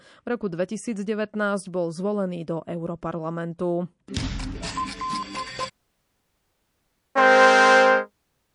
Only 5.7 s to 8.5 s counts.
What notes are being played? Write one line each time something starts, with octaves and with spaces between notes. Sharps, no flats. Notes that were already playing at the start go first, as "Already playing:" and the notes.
G#3 C4 A#4 C5